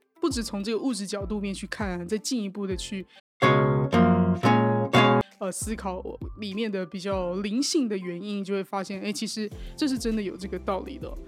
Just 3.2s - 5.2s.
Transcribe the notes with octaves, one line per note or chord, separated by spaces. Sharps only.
C#2 B2 G#3 C#4 C#5 F5
F#2 F3 A#3
A#2 G#3 C#4
B2 G#3 C#4 C#5 F5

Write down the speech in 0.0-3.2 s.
不止从这个物质角度面去看，再进一步的去